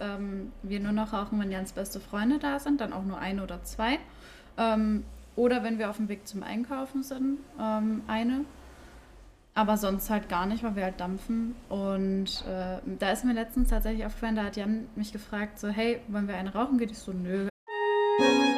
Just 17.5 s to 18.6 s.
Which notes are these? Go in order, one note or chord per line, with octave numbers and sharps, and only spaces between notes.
G#4 A#5
B3 C#4 C5 G#5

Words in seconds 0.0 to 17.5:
ähm, wir nur noch rauchen, wenn ganz beste Freunde da sind, dann auch nur eine oder zwei. Ähm, oder wenn wir auf dem Weg zum Einkaufen sind, ähm, eine. Aber sonst halt gar nicht, weil wir halt dampfen. Und äh, da ist mir letztens tatsächlich aufgefallen, da hat Jan mich gefragt, so, hey, wollen wir eine rauchen? Geht ich so, nö,